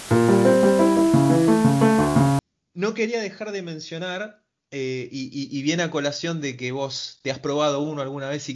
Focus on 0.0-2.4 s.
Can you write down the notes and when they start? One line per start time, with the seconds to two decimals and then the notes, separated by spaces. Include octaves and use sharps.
0.11 A#2
0.28 G3
0.45 C4
0.63 G3
0.79 E4
0.97 E4
1.13 C#3
1.30 E3
1.48 A3
1.64 C#3
1.81 A3
1.98 D2
2.16 C#3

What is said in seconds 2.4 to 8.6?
no quería dejar de mencionar, eh, y, viene a colación de que vos te has probado uno alguna vez y